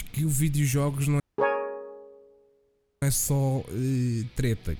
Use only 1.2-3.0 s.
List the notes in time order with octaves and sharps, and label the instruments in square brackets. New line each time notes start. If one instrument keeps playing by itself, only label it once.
[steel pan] G#4 A#4 C#5 G#5